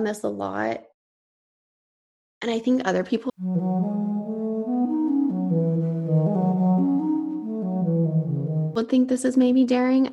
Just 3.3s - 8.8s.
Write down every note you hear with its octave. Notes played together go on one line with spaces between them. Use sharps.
F#3
E3
F#3
G#3
A3
B3
D#4
C#4
F#3
E3
E3
D#3
G#3
F#3
F#3
C#4
D#4
A3
F#3
E3
D#3
C#3
D#3